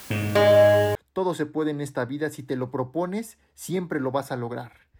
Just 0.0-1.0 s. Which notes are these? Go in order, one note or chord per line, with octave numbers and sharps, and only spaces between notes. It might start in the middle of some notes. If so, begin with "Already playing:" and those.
G#2
G#3